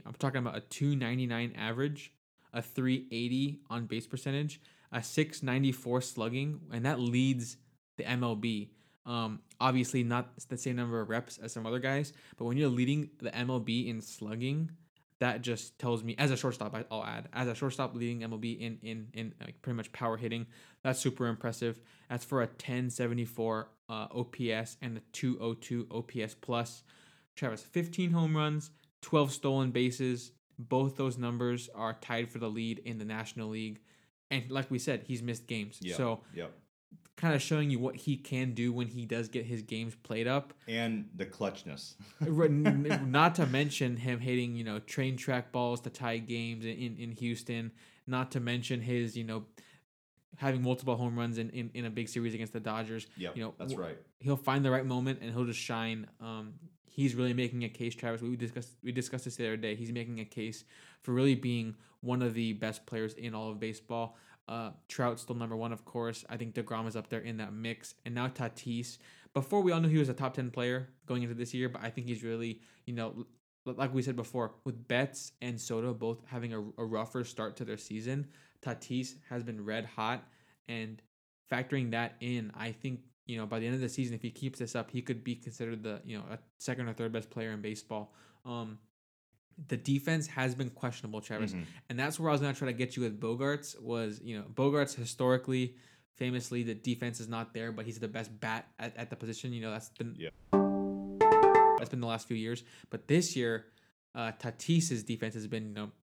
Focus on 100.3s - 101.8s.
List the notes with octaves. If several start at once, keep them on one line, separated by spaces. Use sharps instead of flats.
G3 D4 G4
A4
A4
G4
A4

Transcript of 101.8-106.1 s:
that's been the last few years. But this year, uh, Tatis's defense has been you know